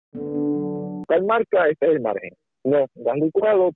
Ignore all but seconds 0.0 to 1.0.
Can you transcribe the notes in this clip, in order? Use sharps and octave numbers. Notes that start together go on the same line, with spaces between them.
D3 B3
D4
F#3
F#3